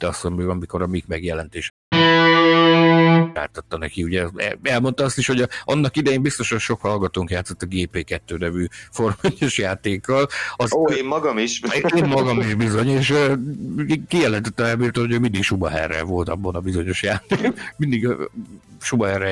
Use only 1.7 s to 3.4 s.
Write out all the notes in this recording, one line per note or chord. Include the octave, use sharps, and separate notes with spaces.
E3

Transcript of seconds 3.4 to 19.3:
ártatta neki. Ugye elmondta azt is, hogy a, annak idején biztosan sok hallgatónk játszott a GP2 nevű formányos játékkal. Azt, Ó, én magam is. Én magam is bizony, és kijelentette Hamilton, hogy ő mindig Schumacherrel volt abban a bizonyos játékban. Mindig Schumacherrel